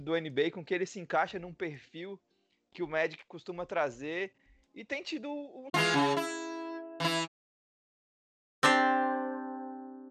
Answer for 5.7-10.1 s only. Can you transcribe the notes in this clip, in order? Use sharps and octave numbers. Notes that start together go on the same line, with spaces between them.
E3 G#3 F4
C#3
E4
E3 E4
C4 D4 G4 C5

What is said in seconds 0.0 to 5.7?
Dwayne Bacon, que ele se encaixa num perfil que o Magic costuma trazer e tem tido um